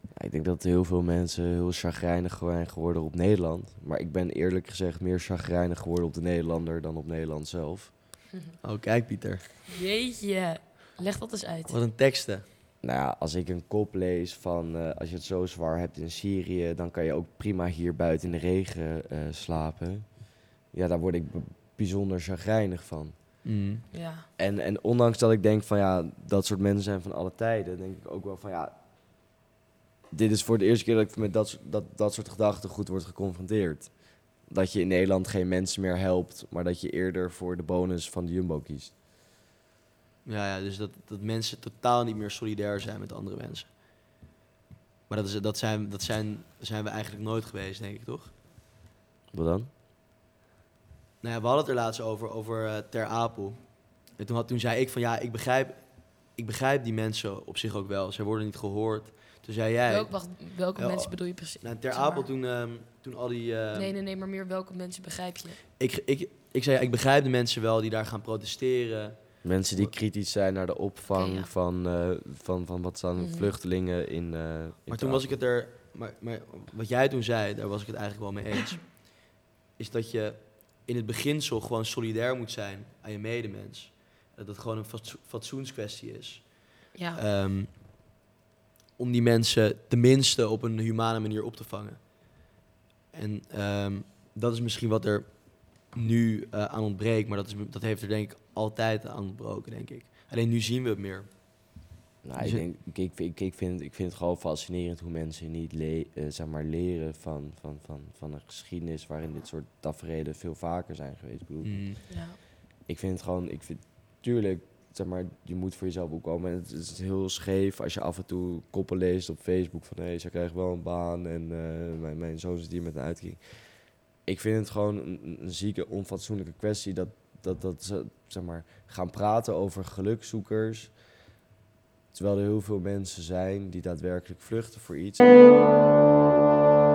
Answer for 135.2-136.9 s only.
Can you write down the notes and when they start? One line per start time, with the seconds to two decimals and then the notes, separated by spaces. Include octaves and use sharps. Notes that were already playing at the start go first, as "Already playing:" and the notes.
Already playing: D2 D3 A3 B3
135.49 D4
136.32 D2 D3 A3